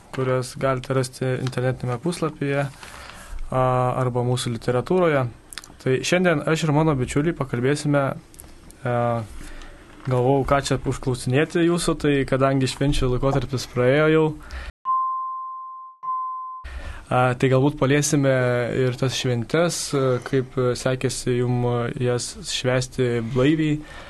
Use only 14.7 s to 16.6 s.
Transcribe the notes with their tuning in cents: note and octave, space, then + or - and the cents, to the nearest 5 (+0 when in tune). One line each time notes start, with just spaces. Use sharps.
C6 -5
C6 -20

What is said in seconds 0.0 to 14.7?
kurias galite rasti internetinėme puslapyje arba mūsų literatūroje. Tai šiandien aš ir mano bičiuliai pakalbėsime galvojau, ką čia užklausinėti jūsų, tai kadangi švenčių laikotarpis praėjo jau,